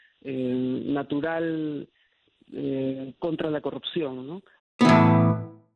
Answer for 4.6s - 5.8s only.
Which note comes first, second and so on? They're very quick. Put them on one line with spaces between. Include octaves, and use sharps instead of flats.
B3 E3 A2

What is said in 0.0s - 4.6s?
eh, natural eh, contra la corrupción, ¿no?